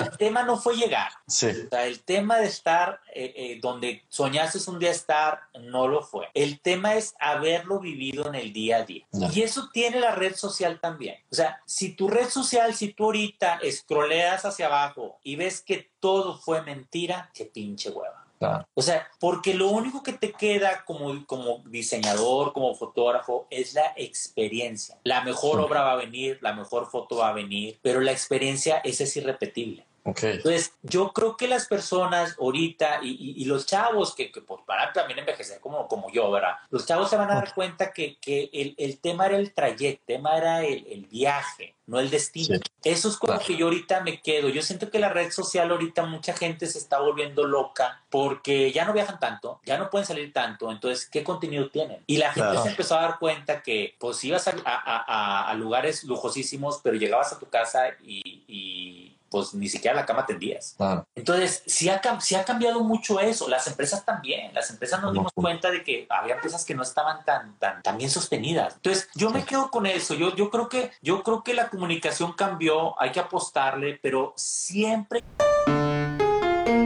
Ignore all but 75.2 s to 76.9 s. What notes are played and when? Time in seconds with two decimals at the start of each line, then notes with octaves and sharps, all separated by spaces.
75.40 D5
75.67 D3
76.20 G#4
76.42 F4
76.66 A#3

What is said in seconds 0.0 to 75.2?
tema no fue llegar. Sí. O sea, el tema de estar eh, donde soñaste un día estar, no lo fue. El tema es haberlo vivido en el día a día. Y eso tiene la red social también. O sea, si tu red social, si tú ahorita escroleas hacia abajo y ves que todo fue mentira, qué pinche hueva. O sea, porque lo único que te queda como, como diseñador, como fotógrafo, es la experiencia. La mejor obra va a venir, la mejor foto va a venir, pero la experiencia esa es irrepetible. Entonces, yo creo que las personas ahorita y, los chavos que, que pues, van a también envejecer como, como yo, ¿verdad? Los chavos se van a dar cuenta que, que el, el, tema era el trayecto, el tema era el, el viaje, no el destino. Eso es como que yo ahorita me quedo. Yo siento que la red social ahorita mucha gente se está volviendo loca porque ya no viajan tanto, ya no pueden salir tanto, entonces, ¿qué contenido tienen? Y la gente se empezó a dar cuenta que pues ibas a, a, a, lugares lujosísimos, pero llegabas a tu casa y pues ni siquiera la cama tendías. Entonces, sí ha, ha cambiado mucho eso. Las empresas también. Las empresas nos dimos cuenta de que había empresas que no estaban tan, tan, tan bien sostenidas. Entonces, yo me quedo con eso. Yo, yo, creo que, yo creo que la comunicación cambió, hay que apostarle, pero siempre